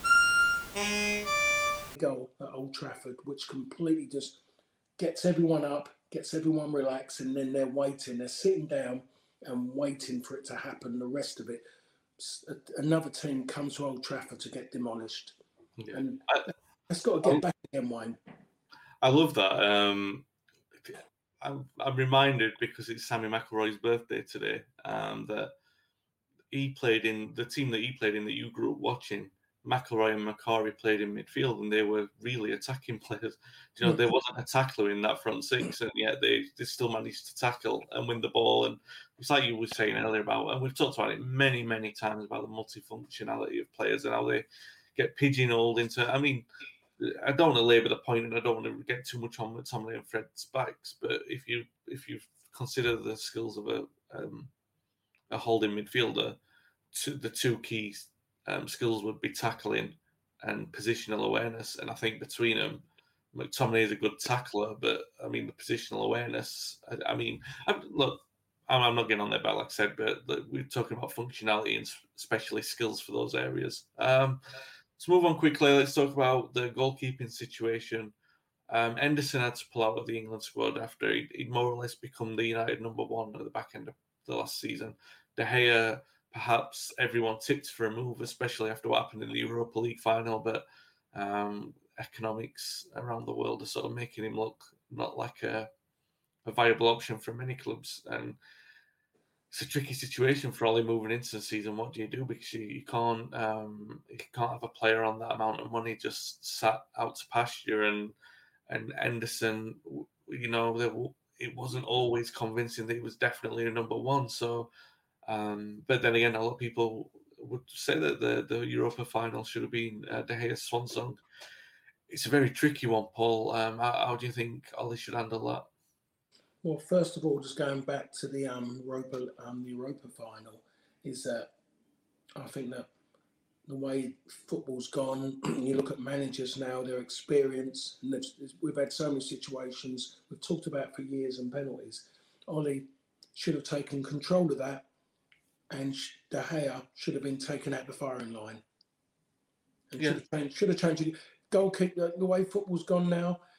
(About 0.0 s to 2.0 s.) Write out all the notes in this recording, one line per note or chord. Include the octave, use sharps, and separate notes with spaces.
F6
G#3
D5